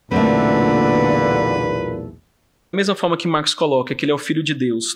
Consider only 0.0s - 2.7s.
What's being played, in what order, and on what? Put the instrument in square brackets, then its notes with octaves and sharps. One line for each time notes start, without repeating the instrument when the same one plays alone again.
[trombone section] B1 E2 A#2 [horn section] D3 [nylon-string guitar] A3 A#3 C4 [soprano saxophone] B4